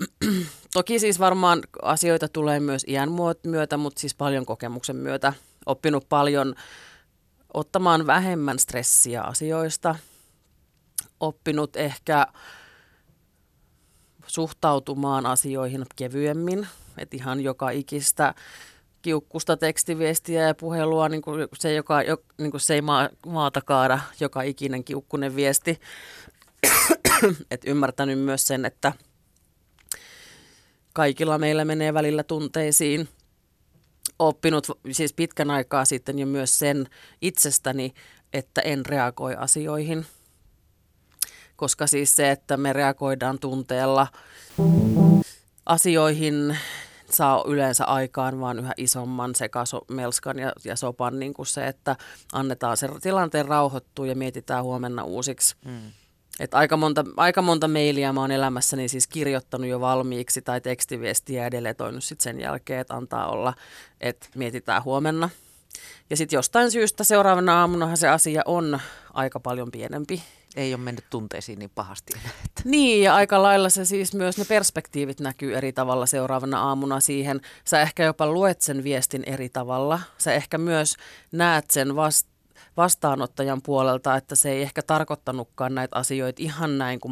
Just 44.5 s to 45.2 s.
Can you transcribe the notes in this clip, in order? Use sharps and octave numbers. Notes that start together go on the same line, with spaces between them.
E3 G3
A2
E3 G3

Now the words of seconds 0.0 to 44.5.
toki siis varmaan asioita tulee myös iän myötä, mutta siis paljon kokemuksen myötä. Oppinut paljon ottamaan vähemmän stressiä asioista– oppinut ehkä suhtautumaan asioihin kevyemmin, että ihan joka ikistä kiukkusta tekstiviestiä ja puhelua, niin kuin se, joka, jo, niin kuin se ei maa, maata kaada joka ikinen kiukkunen viesti. Et ymmärtänyt myös sen, että kaikilla meillä menee välillä tunteisiin. Oppinut siis pitkän aikaa sitten jo myös sen itsestäni, että en reagoi asioihin– koska siis se, että me reagoidaan tunteella